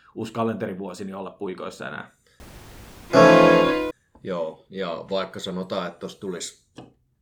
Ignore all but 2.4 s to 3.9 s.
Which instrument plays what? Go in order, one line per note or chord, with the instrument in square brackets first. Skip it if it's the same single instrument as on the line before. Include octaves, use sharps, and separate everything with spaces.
[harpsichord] E3 F3 A3 [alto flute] C#4 [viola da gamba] D#4 F4 B4